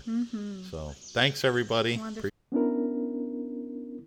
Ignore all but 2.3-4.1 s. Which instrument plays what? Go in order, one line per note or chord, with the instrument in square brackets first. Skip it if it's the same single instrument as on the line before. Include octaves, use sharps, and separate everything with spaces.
[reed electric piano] B3 C#4 D4 E4 A#4